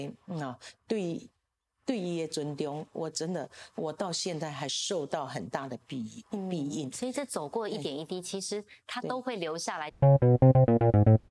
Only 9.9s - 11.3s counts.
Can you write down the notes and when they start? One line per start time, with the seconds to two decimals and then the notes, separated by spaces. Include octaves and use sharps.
10.02 C#3
10.22 B2
10.42 C3
10.55 C3
10.68 A#2
10.81 A#2
10.94 G#2
11.06 A2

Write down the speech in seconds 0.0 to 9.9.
的啊，对对伊的尊重，我真的我到现在还受到很大的庇庇应。所以这走过一点一滴，其实它都会留下来。